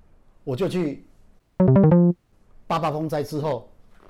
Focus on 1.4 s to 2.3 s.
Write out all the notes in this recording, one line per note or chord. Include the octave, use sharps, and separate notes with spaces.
F#3
C3
G3
D#3
F3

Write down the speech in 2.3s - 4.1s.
八八风灾之后，